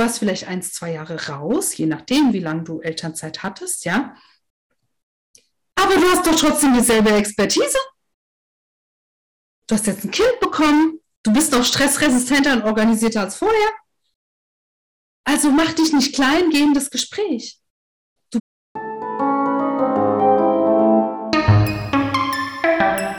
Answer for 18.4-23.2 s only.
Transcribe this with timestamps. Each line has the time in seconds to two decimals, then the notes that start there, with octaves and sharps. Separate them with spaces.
18.75 A4
19.02 B4
19.19 C#4
19.46 B4
19.59 D#4
19.79 C4
19.96 G#2
20.19 G5
20.38 E4
20.67 A3
20.79 F5
21.33 D#4
21.48 G#2
21.67 D#7
21.93 C#4
22.14 C6
22.33 A6
22.64 E4
22.80 G3
22.98 E7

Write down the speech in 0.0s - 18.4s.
warst vielleicht eins, zwei Jahre raus, je nachdem, wie lange du Elternzeit hattest, ja. Aber du hast doch trotzdem dieselbe Expertise. Du hast jetzt ein Kind bekommen, Du bist noch stressresistenter und organisierter als vorher. Also mach dich nicht klein, geh in das Gespräch. Du